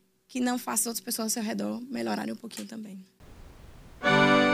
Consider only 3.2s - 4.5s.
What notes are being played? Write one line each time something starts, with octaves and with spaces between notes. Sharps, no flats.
D3 G3 B3 D4 D5 F#5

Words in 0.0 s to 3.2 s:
que não faça outras pessoas ao seu redor melhorarem um pouquinho também.